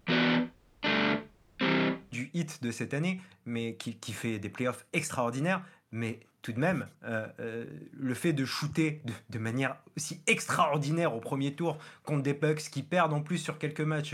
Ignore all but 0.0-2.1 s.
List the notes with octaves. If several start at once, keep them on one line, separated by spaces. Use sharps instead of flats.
E3 B3 F#4 B4 D5
G2 D3 A3 D4
E3 G3 C4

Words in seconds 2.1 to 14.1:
du hit de cette année, mais qui, qui fait des playoffs extraordinaires. Mais tout de même, euh, le fait de shooter de, de, manière aussi extraordinaire au premier tour contre des Bucks qui perdent en plus sur quelques matchs